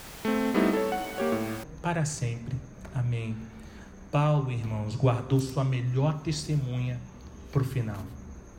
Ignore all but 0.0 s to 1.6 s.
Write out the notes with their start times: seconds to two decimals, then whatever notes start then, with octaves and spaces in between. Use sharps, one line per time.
0.25 A3 C4
0.54 G3 A3 B3 C4 D#4 E4
0.73 A4 C#5
0.92 F#5
1.18 A#3 G4 C#5
1.32 A2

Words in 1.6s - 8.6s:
para sempre. Amém. Paulo, irmãos, guardou sua melhor testemunha para o final.